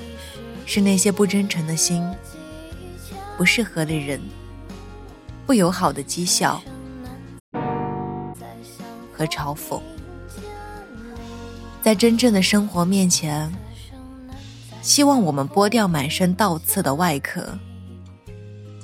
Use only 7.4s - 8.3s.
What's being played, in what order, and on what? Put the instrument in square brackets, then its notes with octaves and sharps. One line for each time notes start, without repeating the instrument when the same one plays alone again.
[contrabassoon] G1 [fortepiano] B2 D3 A#3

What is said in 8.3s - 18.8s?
和嘲讽。在真正的生活面前，希望我们剥掉满身倒刺的外壳，